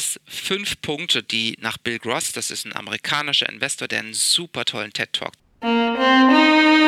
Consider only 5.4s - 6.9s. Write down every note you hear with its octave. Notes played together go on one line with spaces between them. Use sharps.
A#3
C4
D#4